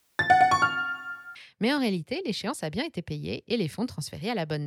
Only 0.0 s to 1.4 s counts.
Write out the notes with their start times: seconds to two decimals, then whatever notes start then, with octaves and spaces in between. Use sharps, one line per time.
0.19 A6
0.30 F#5
0.41 F#5
0.51 C#6
0.62 F6